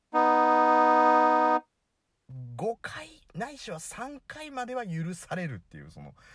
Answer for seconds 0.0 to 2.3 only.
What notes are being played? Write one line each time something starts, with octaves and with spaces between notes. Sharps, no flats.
B3 D#4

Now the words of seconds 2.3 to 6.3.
5回ないしは3回までは許されるっていう、その、